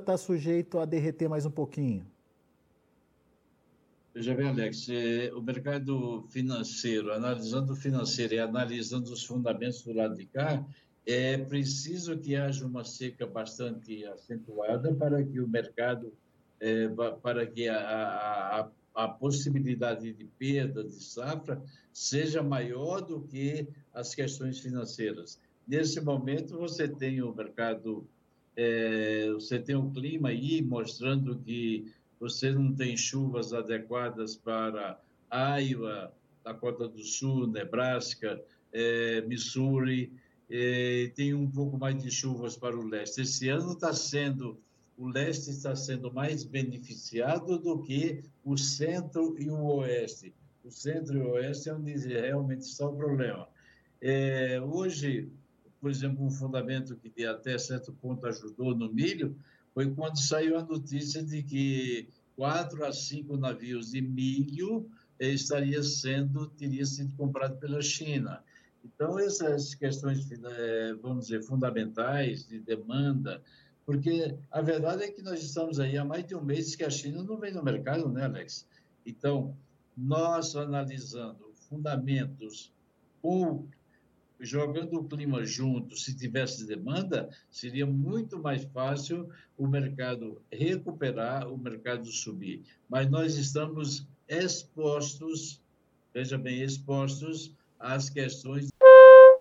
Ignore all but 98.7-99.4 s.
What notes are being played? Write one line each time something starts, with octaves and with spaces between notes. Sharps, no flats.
C5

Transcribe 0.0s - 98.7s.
está sujeito a derreter mais um pouquinho? Veja bem, Alex, é, o mercado financeiro, analisando o financeiro e analisando os fundamentos do lado de cá, é preciso que haja uma seca bastante acentuada para que o mercado, é, para que a, a, a possibilidade de perda de safra seja maior do que as questões financeiras. Nesse momento, você tem o mercado, é, você tem o clima aí mostrando que você não tem chuvas adequadas para Iowa, Dakota do Sul, Nebraska, é, Missouri, é, tem um pouco mais de chuvas para o leste. Esse ano está sendo o leste está sendo mais beneficiado do que o centro e o oeste. O centro e o oeste é onde realmente está o problema. É, hoje, por exemplo, um fundamento que até certo ponto ajudou no milho foi quando saiu a notícia de que quatro a cinco navios de milho estaria sendo teria sido comprado pela China. Então essas questões, é, vamos dizer, fundamentais de demanda porque a verdade é que nós estamos aí há mais de um mês que a China não vem no mercado, né, Alex? Então, nós analisando fundamentos ou jogando o clima junto, se tivesse demanda, seria muito mais fácil o mercado recuperar, o mercado subir. Mas nós estamos expostos, veja bem, expostos às questões